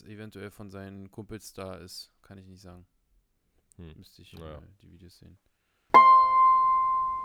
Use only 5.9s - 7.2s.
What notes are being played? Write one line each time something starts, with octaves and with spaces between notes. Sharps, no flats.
C6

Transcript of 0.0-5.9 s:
eventuell von seinen Kumpels da ist. Kann ich nicht sagen. Hm. Müsste ich naja. äh, die Videos sehen.